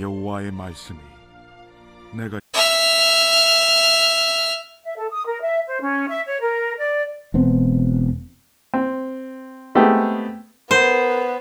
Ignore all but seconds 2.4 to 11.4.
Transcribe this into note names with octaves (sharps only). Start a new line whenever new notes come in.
E5 F6
E5
A4
D#6
A#4
E5
C5
C#4
E5
C#5
A#4
D5
E1 B3 C4
C4
G#3 A3 B3 C4 G4 G#4
B3 A#4 C5